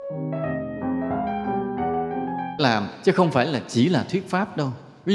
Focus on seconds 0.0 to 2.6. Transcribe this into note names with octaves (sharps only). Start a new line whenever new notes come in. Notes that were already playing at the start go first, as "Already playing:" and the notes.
Already playing: C#5
C3 D#3
E5
F1 D#5
F2 C#3
E5
C#2 F5
G5
B2 G3 G5
G5
E2 F#5
F#5
C3 F3 G5
G#5
G5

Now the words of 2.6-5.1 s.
làm, chứ không phải là chỉ là thuyết pháp đâu. Ví